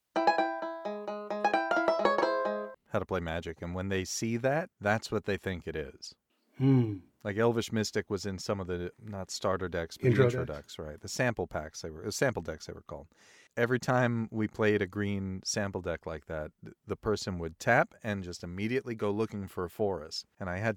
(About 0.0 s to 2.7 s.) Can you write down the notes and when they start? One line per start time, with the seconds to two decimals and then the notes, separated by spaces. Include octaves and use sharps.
0.16 E4 G5
0.27 G#5
0.38 E4 G5
0.62 E4
0.85 G#3
1.08 G#3
1.30 G#3
1.44 G#5
1.53 E4 G5
1.71 F5
1.76 E4
1.88 E5
1.99 G#3
2.05 C#5
2.18 C#5
2.22 E4 C5
2.45 G#3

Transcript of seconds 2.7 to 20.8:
how to play Magic, and when they see that, that's what they think it is. Hmm. Like Elvish Mystic was in some of the not starter decks, but Intro intro, intro decks. decks, right? The sample packs they were, uh, sample decks they were called. Every time we played a green sample deck like that, the person would tap and just immediately go looking for a forest, and I had